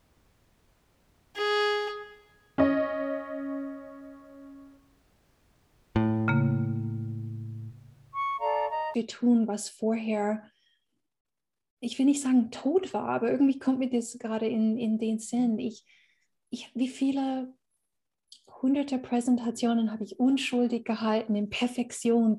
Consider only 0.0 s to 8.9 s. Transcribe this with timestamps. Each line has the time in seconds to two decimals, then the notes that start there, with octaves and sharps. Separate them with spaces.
1.36 G#4
2.58 C#4 D#5
5.96 A2
6.28 C#3 A#3
8.12 C#6
8.39 A4 D5 F5 A#5
8.70 D#5 A#5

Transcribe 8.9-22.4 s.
wir tun, was vorher, ich will nicht sagen tot war, aber irgendwie kommt mir das gerade in, in den Sinn. Ich, ich, wie viele hunderte Präsentationen habe ich unschuldig gehalten in Perfektion,